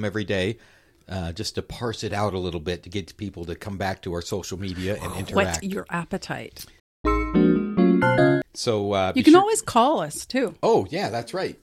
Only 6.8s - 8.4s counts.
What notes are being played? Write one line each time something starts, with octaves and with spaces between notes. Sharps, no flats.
A1 D#4 G#4 C6 E6 C#7
F3 G#3 A#3 C4 D4 F#4
G#3
F#3 A3 A#3 C#4 F4
B2 C5 A5 F6 F#6 C7
C#3 C#4 F4 D#5 F5 G#6